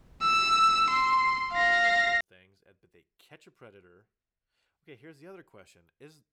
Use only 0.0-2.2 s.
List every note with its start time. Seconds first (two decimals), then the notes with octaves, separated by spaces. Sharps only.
0.22 E6
0.90 C6
1.53 F5 A#6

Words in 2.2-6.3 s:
things, but they catch a predator. Okay, here's the other question: Is